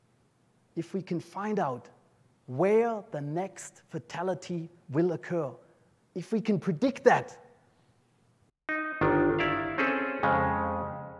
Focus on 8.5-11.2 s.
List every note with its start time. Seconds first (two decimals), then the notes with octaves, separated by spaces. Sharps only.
8.69 D#4
9.01 G1 D#3 D4
9.39 E4 D5 E5 F5
9.78 C4 C#4 G#4 A4
10.23 F2 C#3 G#3